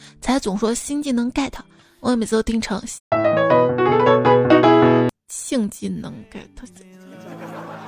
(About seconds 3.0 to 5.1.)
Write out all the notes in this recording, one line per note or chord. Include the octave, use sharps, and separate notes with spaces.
A2 E5
D#5
E3
C#5
B2 B4 D#5
B2
F#4
G#4
B2 A4
B4
B2 A4 C#5
B2 G#4 B4
B2
D#4 F#4
B2 E4 G#4
B2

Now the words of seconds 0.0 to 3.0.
才总说新技能 get，我每次都听成